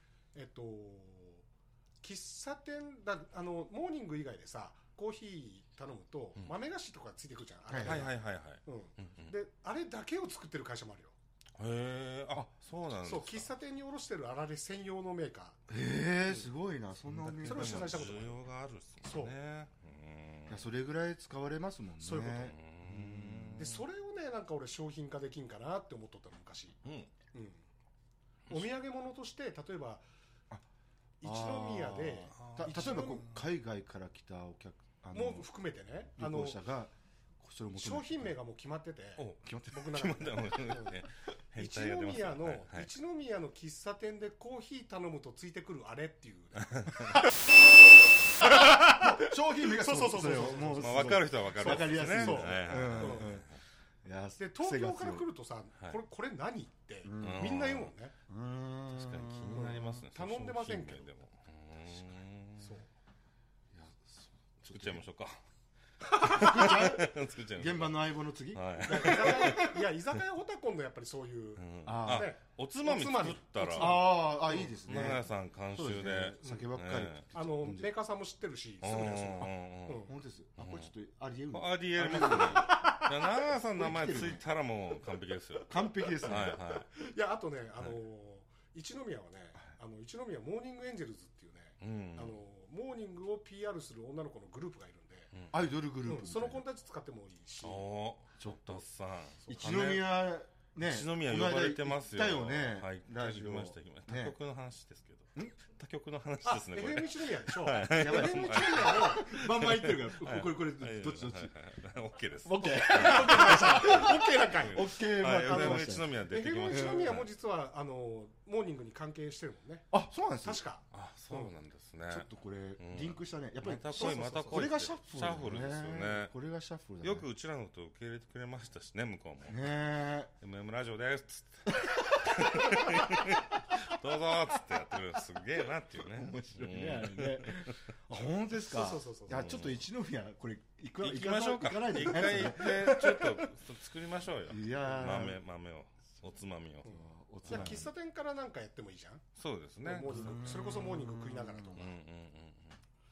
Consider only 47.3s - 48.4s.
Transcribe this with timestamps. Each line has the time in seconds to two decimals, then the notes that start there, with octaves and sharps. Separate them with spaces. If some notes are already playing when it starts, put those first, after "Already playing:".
47.51 E7